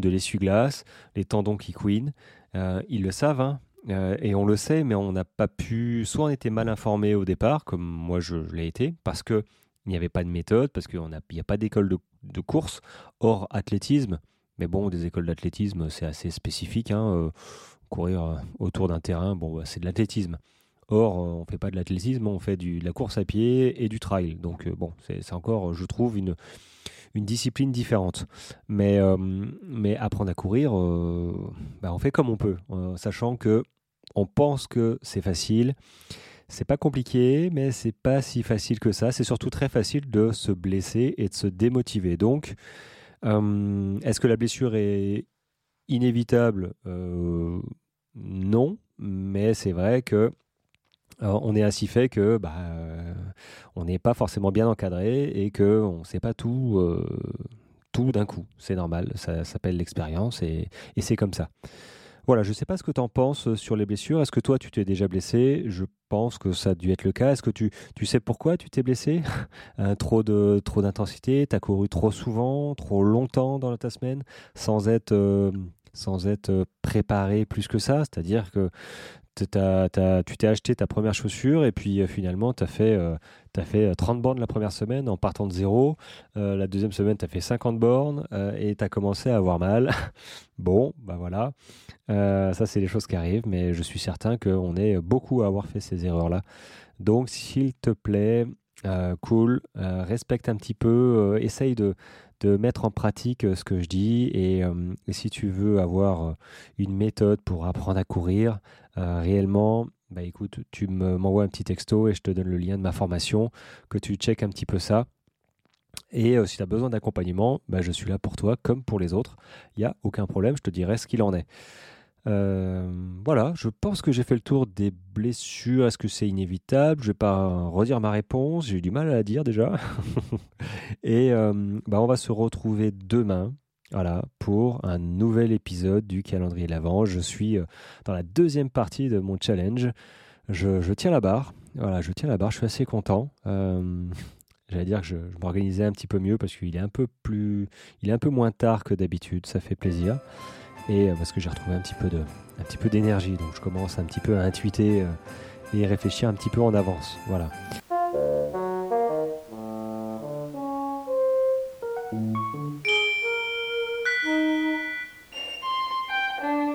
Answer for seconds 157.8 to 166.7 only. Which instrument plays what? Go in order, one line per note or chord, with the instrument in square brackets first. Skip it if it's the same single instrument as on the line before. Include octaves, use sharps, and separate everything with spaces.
[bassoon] F4
D2
F#3
A#3
D#3
[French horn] A2
D3
C#4
C5
[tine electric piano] A#4
F#5
A2
C#6
D3
[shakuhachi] G#4 [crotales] D7 G7
[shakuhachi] A#4
[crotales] F#6 B6
[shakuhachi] D#4
[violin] F7
C6
G5
D4